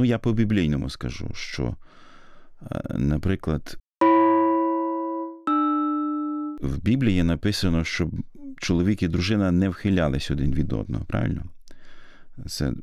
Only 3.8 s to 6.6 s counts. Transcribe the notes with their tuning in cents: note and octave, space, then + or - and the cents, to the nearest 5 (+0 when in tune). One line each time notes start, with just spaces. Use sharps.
E4 +0 C#5 -25 B5 +0
D4 +30 E6 +0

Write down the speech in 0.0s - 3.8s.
я по біблійному скажу, що, е, наприклад,